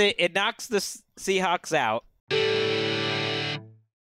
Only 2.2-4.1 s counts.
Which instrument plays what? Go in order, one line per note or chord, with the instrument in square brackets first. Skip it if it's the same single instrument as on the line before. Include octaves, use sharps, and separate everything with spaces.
[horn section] A2 [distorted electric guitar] D3 G3 [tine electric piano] G4 A4